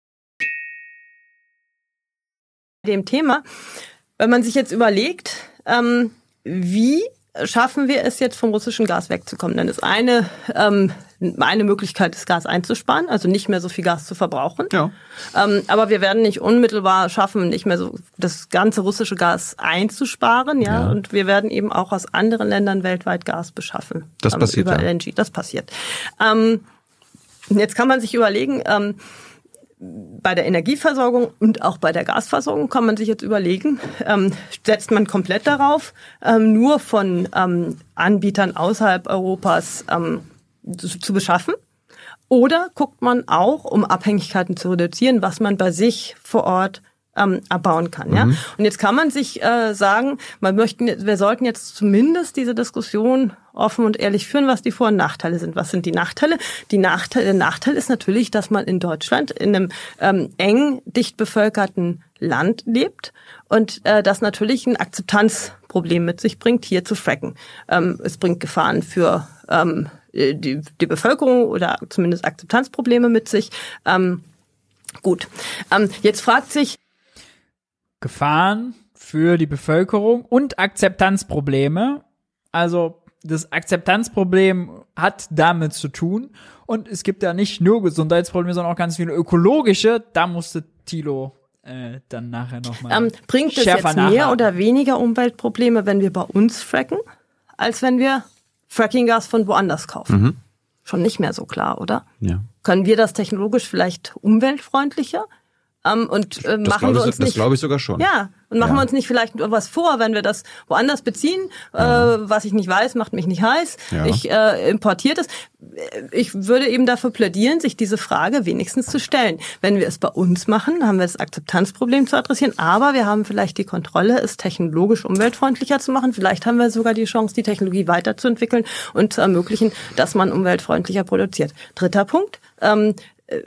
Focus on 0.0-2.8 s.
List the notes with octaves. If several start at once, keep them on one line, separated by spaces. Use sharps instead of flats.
A#6 C#7 D#7 E7